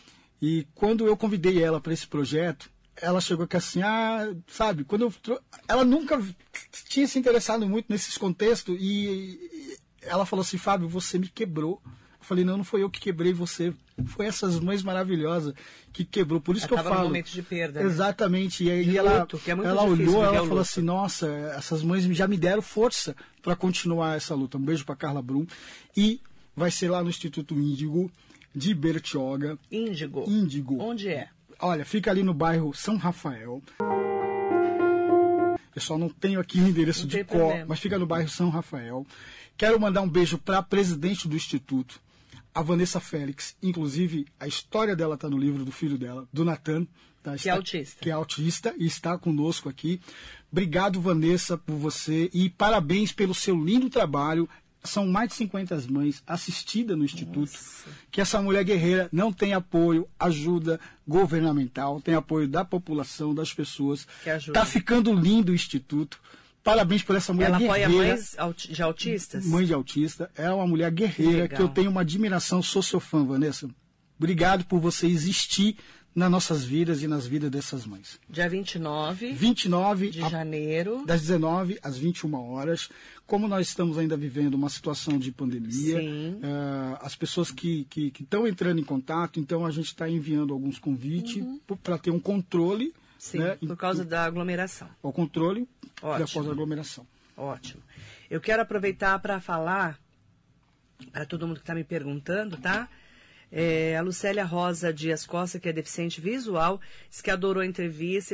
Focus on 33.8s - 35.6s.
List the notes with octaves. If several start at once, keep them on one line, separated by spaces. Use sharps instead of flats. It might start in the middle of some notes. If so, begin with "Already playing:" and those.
Already playing: G#3 A#4
G4
G4
F4
F4
F4
F4